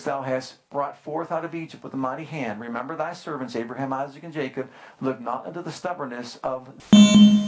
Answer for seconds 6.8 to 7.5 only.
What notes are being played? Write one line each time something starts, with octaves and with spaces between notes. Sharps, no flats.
G#3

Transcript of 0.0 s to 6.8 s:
thou hast brought forth out of Egypt with a mighty hand. Remember thy servants, Abraham, Isaac, and Jacob. Look not unto the stubbornness of